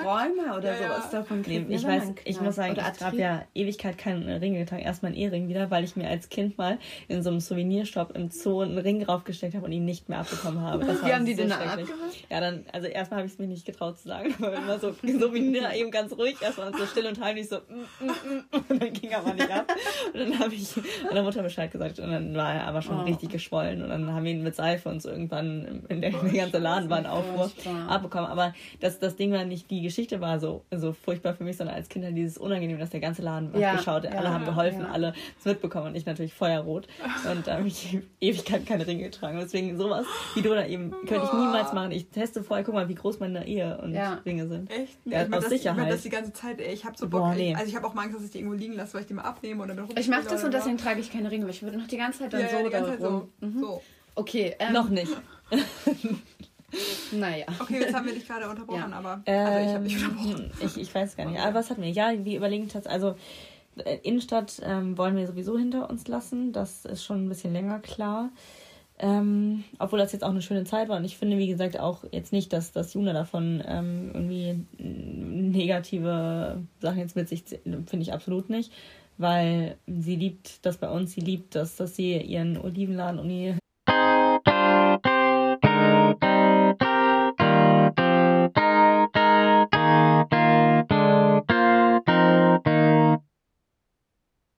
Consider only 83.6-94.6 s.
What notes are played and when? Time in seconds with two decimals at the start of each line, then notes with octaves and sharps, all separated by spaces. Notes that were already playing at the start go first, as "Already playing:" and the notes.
83.88 C4 D#4 G#4 C5
84.47 G3 D4 F4 C5
85.05 C4 G4 C5
85.64 D3 G#3 D#4 A#4
86.22 G3 C4 D#4
86.81 C4 G4 A#4
87.40 D#3 G3 A#3 F4
87.98 F3 C4 G4
88.57 G#3 D#4 A#4
89.15 G#3 D#4 A#4
89.73 D#3 A#3 D#4 G#4
90.32 D#3 A#3 F4
90.91 D3 G#3 D4
91.50 A#3 F4 C5
92.08 F3 C4 D#4 A#4
92.66 D#3 A#3 D#4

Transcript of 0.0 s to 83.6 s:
Räume oder Ja, ja. sowas davon Nee, kriegt. ne, ich weiß, ich muss sagen, Oder ich habe ja Ewigkeit keinen Ring getragen. Erst mein Ehering wieder, weil ich mir als Kind mal in so einem Souvenirshop im Zoo einen Ring draufgesteckt habe und ihn nicht mehr abbekommen habe. Das Wie war haben die so den da schrecklich. abgemacht? Ja, dann, also erstmal habe ich es mir nicht getraut zu sagen, aber immer so, so wie Nina eben ganz ruhig, erstmal so still und heimlich so, mm, mm, mm, und dann ging aber nicht ab. Und dann habe ich meiner Mutter Bescheid gesagt und dann war er aber schon Oh. richtig geschwollen und dann haben wir ihn mit Seife und so irgendwann in der, der ganze Laden war ein Aufruhr Furchtbar. abbekommen. Aber das, das Ding war nicht, die Geschichte war so, so furchtbar für mich, sondern als Kind halt dieses Unangenehm, dass der ganze Laden Ja, ja, geschaut, alle ja, haben geholfen, ja. alle es mitbekommen und ich natürlich feuerrot. Und da habe ich Ewigkeit keine Ringe getragen. Und deswegen sowas wie du da eben, könnte ich niemals machen. Ich teste vorher, guck mal, wie groß meine Ehe und Ja. Ringe sind. Echt? Ja, ich aus das, ich Sicherheit. das die ganze Zeit, ey, ich habe so Bock. Boah, nee. Also ich habe auch mal Angst, dass ich die irgendwo liegen lasse, weil ich die mal abnehme oder damit Ich mache das und deswegen trage ich keine Ringe, weil ich würde noch die ganze Zeit dann ja, so ja, die ganze Zeit so. Mhm. so. Okay, ähm, Noch nicht. Naja. Okay, jetzt haben wir dich gerade unterbrochen, Ja. aber also ich habe dich unterbrochen. Ähm, ich, ich weiß gar nicht. Aber was hatten wir? Ja, wir überlegen tatsächlich, also äh, Innenstadt ähm, wollen wir sowieso hinter uns lassen. Das ist schon ein bisschen länger klar. Ähm, obwohl das jetzt auch eine schöne Zeit war. Und ich finde, wie gesagt, auch jetzt nicht, dass, dass Juna davon ähm, irgendwie negative Sachen jetzt mit sich zieht. finde ich absolut nicht. Weil sie liebt das bei uns, sie liebt das, dass sie ihren Olivenladen um die